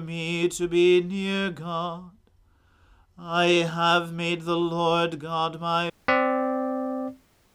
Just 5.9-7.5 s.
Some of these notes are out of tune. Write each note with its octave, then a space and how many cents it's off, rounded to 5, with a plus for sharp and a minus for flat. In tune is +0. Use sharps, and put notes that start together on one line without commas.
C4 -5 D5 +0